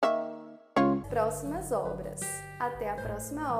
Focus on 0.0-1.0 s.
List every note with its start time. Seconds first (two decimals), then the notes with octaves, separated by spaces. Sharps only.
0.03 D#3 A#3 E5
0.76 C#2 F4 C#5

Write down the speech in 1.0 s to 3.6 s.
próximas obras. Até a próxima